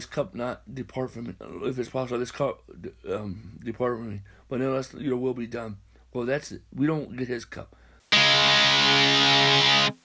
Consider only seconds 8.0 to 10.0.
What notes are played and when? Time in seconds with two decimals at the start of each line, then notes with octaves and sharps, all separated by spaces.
8.13 C#3 G#3